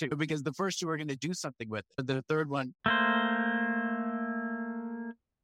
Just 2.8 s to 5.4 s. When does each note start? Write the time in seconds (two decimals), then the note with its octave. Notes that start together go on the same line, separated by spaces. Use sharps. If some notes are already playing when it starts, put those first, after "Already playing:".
2.86 A3 A#3 C5